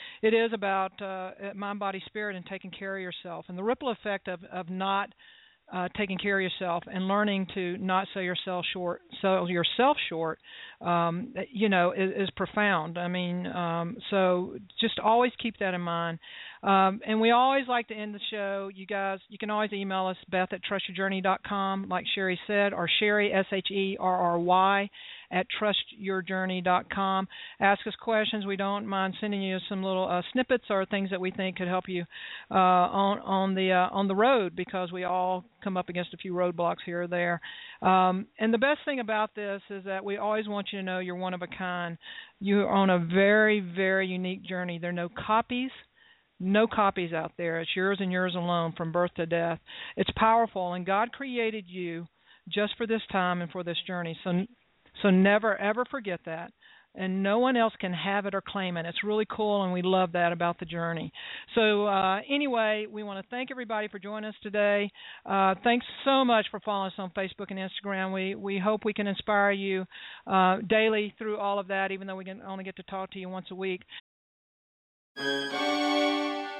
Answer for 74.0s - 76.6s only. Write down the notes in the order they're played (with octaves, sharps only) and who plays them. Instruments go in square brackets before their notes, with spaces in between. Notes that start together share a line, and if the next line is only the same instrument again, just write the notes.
[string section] C#3 [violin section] G6 G#6
[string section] D4 G4 [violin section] D5 F#5 C#6